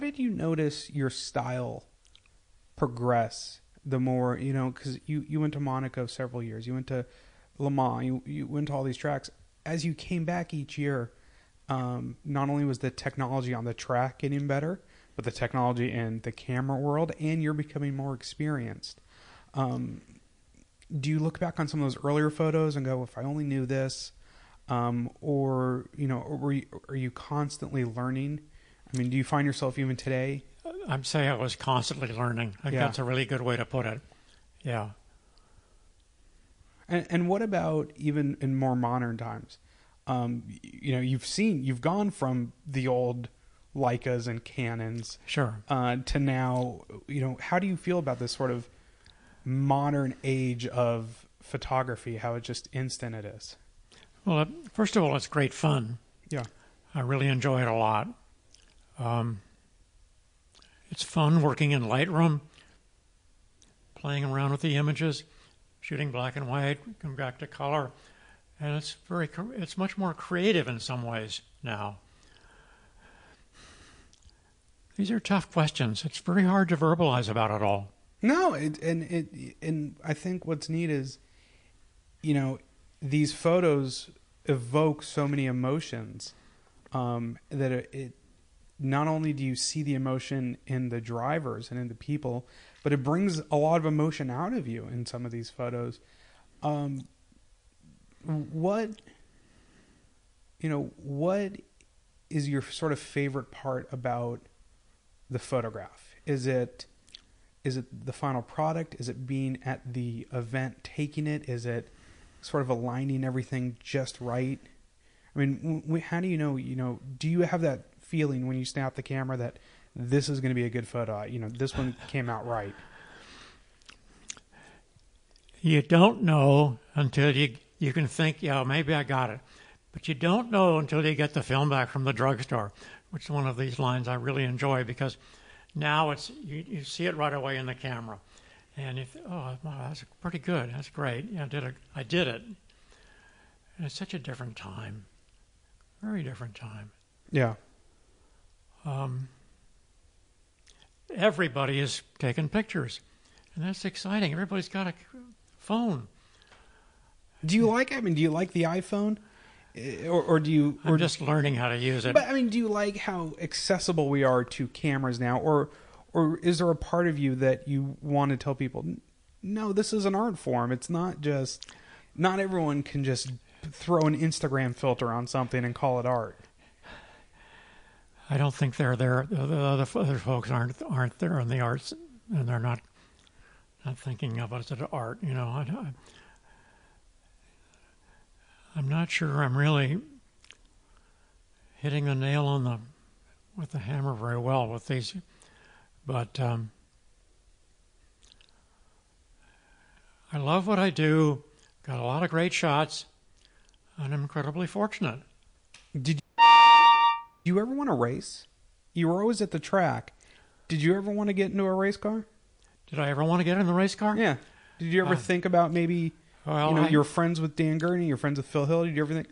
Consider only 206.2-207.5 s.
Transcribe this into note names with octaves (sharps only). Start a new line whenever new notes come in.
A#5 D6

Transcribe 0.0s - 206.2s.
did you notice your style progress the more, you know, because you, you went to Monaco several years, you went to Le Mans, you, you went to all these tracks as you came back each year, um, not only was the technology on the track getting better, but the technology in the camera world, and you're becoming more experienced. Um, do you look back on some of those earlier photos and go, "If I only knew this," um, or you know, or you, are you constantly learning? I mean, do you find yourself even today? I'm saying I was constantly learning. I think Yeah. that's a really good way to put it. Yeah. And, and what about even in more modern times? Um, you know, you've seen, you've gone from the old Leicas and Canons Sure. uh, to now, you know, how do you feel about this sort of modern age of photography? How it just instant it is. Well, uh, first of all, it's great fun. Yeah. I really enjoy it a lot. Um, it's fun working in Lightroom, playing around with the images, shooting black and white, come back to color, and it's very it's much more creative in some ways now. These are tough questions. It's very hard to verbalize about it all. No, it, and it and I think what's neat is, you know, these photos evoke so many emotions um, that it, not only do you see the emotion in the drivers and in the people, but it brings a lot of emotion out of you in some of these photos. Um, what you know, what is your sort of favorite part about the photograph? Is it is it the final product? Is it being at the event, taking it? Is it sort of aligning everything just right? I mean, how do you know? You know, do you have that feeling when you snap the camera that this is going to be a good photo? You know, this one came out right. You don't know until you you can think, yeah, maybe I got it, but you don't know until you get the film back from the drugstore, which is one of these lines I really enjoy because now it's you, you see it right away in the camera, and if oh, wow, that's pretty good, that's great, yeah, I did it, I did it, and it's such a different time, very different time. Yeah. Um, everybody is taking pictures, and that's exciting. Everybody's got a phone. Do you like? I mean, do you like the iPhone, Eh, or, or do you? Or I'm just learning how to use it. But I mean, do you like how accessible we are to cameras now, or or is there a part of you that you want to tell people, no, this is an art form. It's not just. Not everyone can just throw an Instagram filter on something and call it art. I don't think they're there. The the other other folks aren't aren't there in the arts, and they're not not thinking of us as art. You know, I, I'm not sure I'm really hitting the nail on the with the hammer very well with these, but um, I love what I do. Got a lot of great shots, and I'm incredibly fortunate. Did